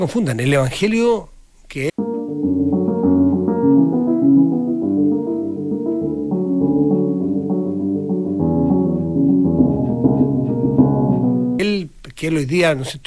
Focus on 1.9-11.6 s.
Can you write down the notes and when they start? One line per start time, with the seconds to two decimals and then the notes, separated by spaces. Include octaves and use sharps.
1.98 A#3
2.13 D4
2.28 D3
2.43 F#2
2.58 D3
2.72 F#3
2.88 A#3
3.03 F#2
3.18 D3
3.32 F#3
3.48 A#3
3.62 C#3
3.78 E3
3.92 B3
4.07 E4
4.21 C#3
4.36 E3
4.52 B3
4.67 E4
4.82 G2
4.97 D3
5.12 A#3
5.27 E4
5.41 G2
5.56 D3
5.71 A#3
5.86 E4
6.01 D2
6.16 D3
6.31 F#3
6.46 C#4
6.61 D2
6.75 D3
6.91 F#3
7.05 C#4
7.20 G2
7.35 D3
7.50 F#3
7.65 G2
7.80 G2
7.95 D3
8.09 F#3
8.25 G2
8.40 E2
8.54 C#3
8.70 F#3
8.84 E2
8.99 E2
9.14 C#3
9.28 F#3
9.44 E2
9.59 C#2
9.74 B2
9.89 A#3
10.04 C#2
10.19 C#2
10.34 B2
10.49 A#3
10.63 C#2
10.78 C#2
10.93 B2
11.08 F#3
11.23 B3